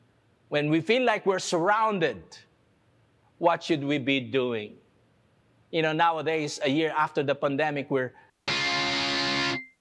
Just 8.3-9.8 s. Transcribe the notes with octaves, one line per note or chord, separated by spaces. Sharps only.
C#3 F4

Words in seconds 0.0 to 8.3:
When we feel like we're surrounded, what should we be doing? You know, nowadays, a year after the pandemic, we're,